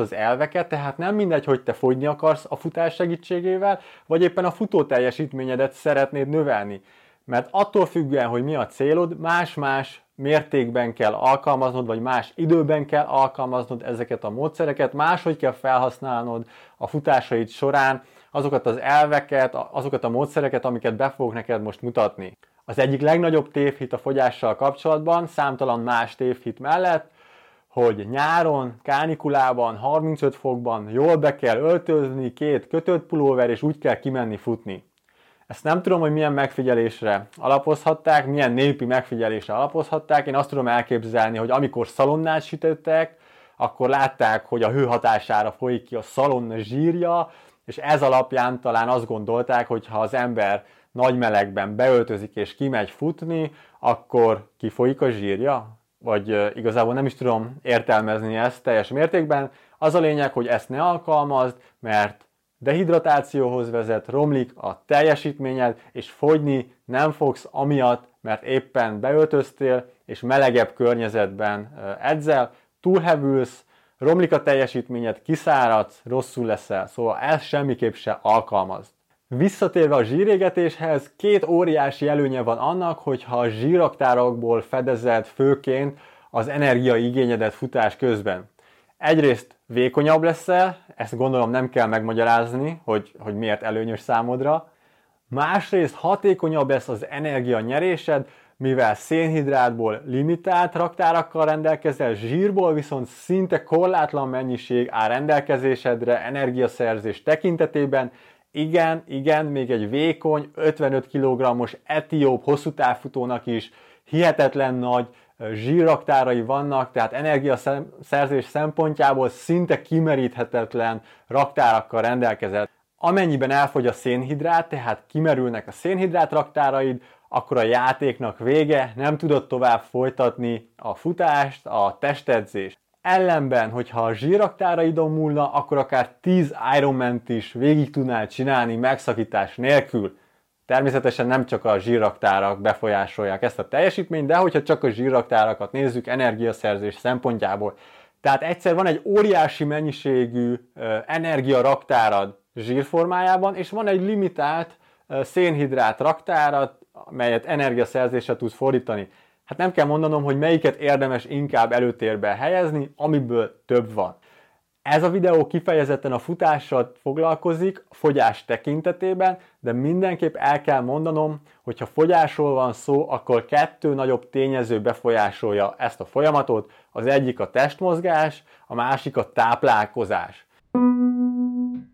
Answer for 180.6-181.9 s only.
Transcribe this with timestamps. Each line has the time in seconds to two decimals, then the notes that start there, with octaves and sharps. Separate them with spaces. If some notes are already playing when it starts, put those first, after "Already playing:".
180.75 B3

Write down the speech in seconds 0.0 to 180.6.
az elveket, tehát nem mindegy, hogy te fogyni akarsz a futás segítségével, vagy éppen a futó teljesítményedet szeretnéd növelni. Mert attól függően, hogy mi a célod, más-más mértékben kell alkalmaznod, vagy más időben kell alkalmaznod ezeket a módszereket, máshogy kell felhasználnod a futásaid során azokat az elveket, azokat a módszereket, amiket be fogok neked most mutatni. Az egyik legnagyobb tévhit a fogyással kapcsolatban, számtalan más tévhit mellett, hogy nyáron, kánikulában, 35 fokban jól be kell öltözni, két kötött pulóver, és úgy kell kimenni futni. Ezt nem tudom, hogy milyen megfigyelésre alapozhatták, milyen népi megfigyelésre alapozhatták. Én azt tudom elképzelni, hogy amikor szalonnát sütöttek, akkor látták, hogy a hő hatására folyik ki a szalonna zsírja, és ez alapján talán azt gondolták, hogy ha az ember nagy melegben beöltözik és kimegy futni, akkor kifolyik a zsírja? Vagy igazából nem is tudom értelmezni ezt teljes mértékben. Az a lényeg, hogy ezt ne alkalmazd, mert dehidratációhoz vezet, romlik a teljesítményed, és fogyni nem fogsz amiatt, mert éppen beöltöztél, és melegebb környezetben edzel, túlhevülsz, romlik a teljesítményed, kiszáradsz, rosszul leszel, szóval ezt semmiképp se alkalmazd. Visszatérve a zsírégetéshez, két óriási előnye van annak, hogyha a zsíraktárokból fedezed főként az energiaigényedet futás közben. Egyrészt vékonyabb leszel, ezt gondolom nem kell megmagyarázni, hogy, hogy miért előnyös számodra. Másrészt hatékonyabb lesz az energia nyerésed, mivel szénhidrátból limitált raktárakkal rendelkezel, zsírból viszont szinte korlátlan mennyiség áll rendelkezésedre energiaszerzés tekintetében. Igen, igen, még egy vékony, 55 kg-os etióp hosszú távfutónak is hihetetlen nagy zsírraktárai vannak, tehát energiaszerzés szempontjából szinte kimeríthetetlen raktárakkal rendelkezett. Amennyiben elfogy a szénhidrát, tehát kimerülnek a szénhidrát raktáraid, akkor a játéknak vége, nem tudod tovább folytatni a futást, a testedzést. Ellenben, hogyha a zsírraktáraidon múlna, akkor akár 10 ironman is végig tudnál csinálni megszakítás nélkül. Természetesen nem csak a zsírraktárak befolyásolják ezt a teljesítményt, de hogyha csak a zsírraktárakat nézzük energiaszerzés szempontjából, tehát egyszer van egy óriási mennyiségű energiaraktárad zsírformájában, és van egy limitált szénhidrát raktárad, melyet energiaszerzésre tudsz fordítani. Hát nem kell mondanom, hogy melyiket érdemes inkább előtérbe helyezni, amiből több van. Ez a videó kifejezetten a futással foglalkozik, fogyás tekintetében, de mindenképp el kell mondanom, hogy ha fogyásról van szó, akkor kettő nagyobb tényező befolyásolja ezt a folyamatot. Az egyik a testmozgás, a másik a táplálkozás.